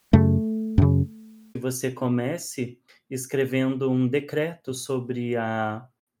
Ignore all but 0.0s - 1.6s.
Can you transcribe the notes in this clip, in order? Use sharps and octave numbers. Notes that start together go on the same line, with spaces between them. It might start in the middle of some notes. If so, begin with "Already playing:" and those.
F#2 C#3 A3
F#2 C#3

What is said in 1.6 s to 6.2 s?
você comece escrevendo um decreto sobre a